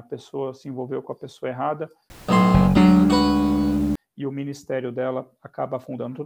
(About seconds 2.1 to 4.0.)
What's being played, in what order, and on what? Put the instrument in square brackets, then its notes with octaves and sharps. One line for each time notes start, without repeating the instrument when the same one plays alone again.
[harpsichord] B1 A2 C6
[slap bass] F#1
[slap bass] D2 G#3 D4 [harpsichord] F#3
[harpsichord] F#4 B4